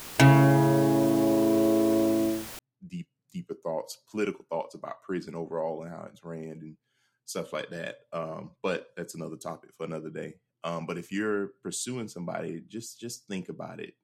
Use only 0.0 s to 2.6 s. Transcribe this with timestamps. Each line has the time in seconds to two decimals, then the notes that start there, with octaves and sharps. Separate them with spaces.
0.20 A2 C#3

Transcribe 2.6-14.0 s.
deep, deeper thoughts, political thoughts about prison overall and how it's ran and stuff like that. Um, but that's another topic for another day. Um, but if you're pursuing somebody, just just think about it.